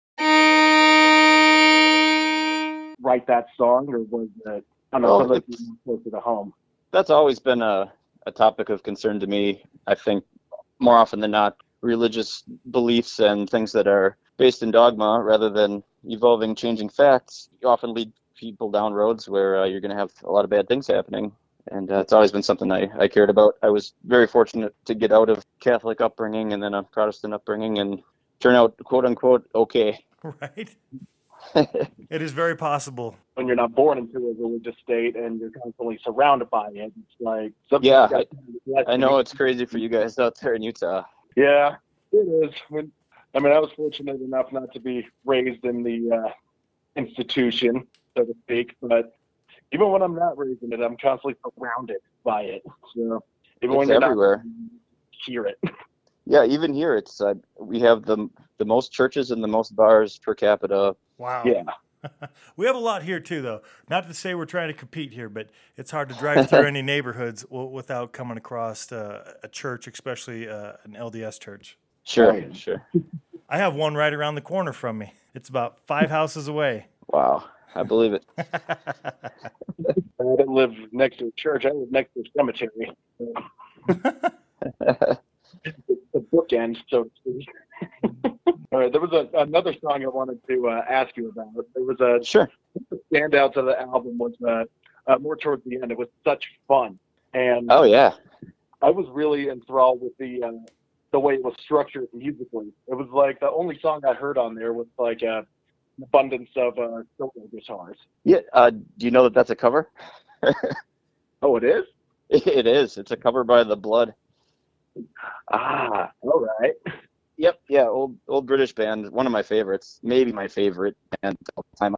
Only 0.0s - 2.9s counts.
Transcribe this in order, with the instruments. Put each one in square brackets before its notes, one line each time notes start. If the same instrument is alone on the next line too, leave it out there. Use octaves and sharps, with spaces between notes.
[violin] D#4 D7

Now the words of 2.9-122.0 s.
write that song, or was it I don't know something closer to home? That's always been a, a topic of concern to me. I think more often than not, religious beliefs and things that are based in dogma rather than evolving, changing facts often lead people down roads where uh, you're going to have a lot of bad things happening. And uh, it's always been something I, I cared about. I was very fortunate to get out of Catholic upbringing and then a Protestant upbringing and turn out quote unquote okay. Right? it is very possible. when you're not born into a religious state and you're constantly surrounded by it. It's like Yeah, you got- I know it's crazy for you guys out there in Utah. Yeah, it is. When, I mean, I was fortunate enough not to be raised in the uh, institution, so to speak. But even when I'm not raised in it, I'm constantly surrounded by it. So even when you're everywhere. not, you hear it. Yeah, even here, it's uh, we have the the most churches and the most bars per capita. Wow. Yeah. We have a lot here too, though. Not to say we're trying to compete here, but it's hard to drive through any neighborhoods w- without coming across uh, a church, especially uh, an LDS church. Sure, Right. sure. I have one right around the corner from me. It's about five houses away. Wow, I believe it. I didn't live next to a church. I live next to a cemetery. The bookend, so to speak. All right, there was a, another song I wanted to uh, ask you about. There was a Sure. standout to the album was uh, uh, more towards the end. It was such fun, and Oh yeah, I was really enthralled with the uh, the way it was structured musically. It was like the only song I heard on there was like uh, an abundance of uh, solo guitars. yeah. Uh, do you know that that's a cover? Oh, it is. It is. It's a cover by the Blood. Ah, all right. Yep. Yeah. Old old British band. One of my favorites. Maybe my favorite band of time.